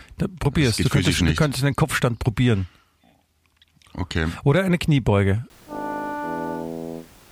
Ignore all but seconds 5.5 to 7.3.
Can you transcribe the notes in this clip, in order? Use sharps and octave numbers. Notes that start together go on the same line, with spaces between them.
G#1 D4
E2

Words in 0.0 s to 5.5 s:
Da, probier's. Du könntest, physisch du nicht. könntest einen Kopfstand probieren. Okay. Oder eine Kniebeuge.